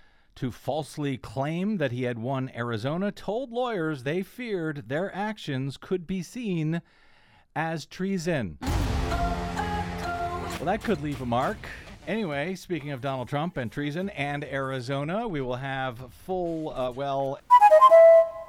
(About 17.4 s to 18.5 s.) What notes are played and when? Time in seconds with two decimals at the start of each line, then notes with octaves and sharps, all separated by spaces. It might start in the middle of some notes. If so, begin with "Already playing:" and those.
17.51 B5
17.61 G#5
17.71 D#5
17.81 C6
17.91 E5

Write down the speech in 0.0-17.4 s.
to falsely claim that he had won Arizona told lawyers they feared their actions could be seen as treason. Well, that could leave a mark. Anyway, speaking of Donald Trump and treason and Arizona, we will have full, uh, well,